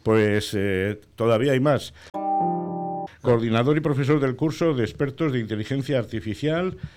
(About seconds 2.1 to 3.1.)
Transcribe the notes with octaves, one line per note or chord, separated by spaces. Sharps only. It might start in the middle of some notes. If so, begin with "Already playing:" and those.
G3 D#4
F3
F3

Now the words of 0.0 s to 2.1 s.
Pues eh, todavía hay más.